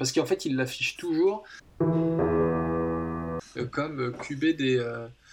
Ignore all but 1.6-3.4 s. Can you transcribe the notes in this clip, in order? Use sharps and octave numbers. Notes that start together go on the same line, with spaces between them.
E3
E2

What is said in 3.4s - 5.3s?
euh, comme QB des. euh,